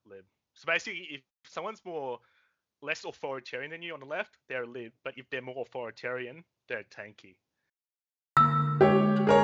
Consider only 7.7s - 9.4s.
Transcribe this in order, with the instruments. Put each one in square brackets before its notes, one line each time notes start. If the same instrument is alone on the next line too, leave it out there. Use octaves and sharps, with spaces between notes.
[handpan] D3 A#3 [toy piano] E6
[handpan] G#3 [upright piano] G4 C#5
[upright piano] G#4 A#4 C#5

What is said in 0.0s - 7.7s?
Lib. So basically, if someone's more less authoritarian than you on the left, they're lib. But if they're more authoritarian, they're tankie.